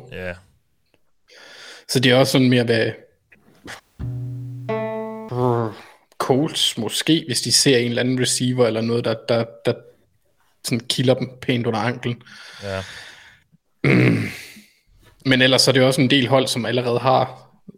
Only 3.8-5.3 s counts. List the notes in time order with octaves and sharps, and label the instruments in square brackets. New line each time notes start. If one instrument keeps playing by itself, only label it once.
[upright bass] B2 C#4
[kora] A3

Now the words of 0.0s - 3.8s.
ja. Så det er også sådan mere, hvad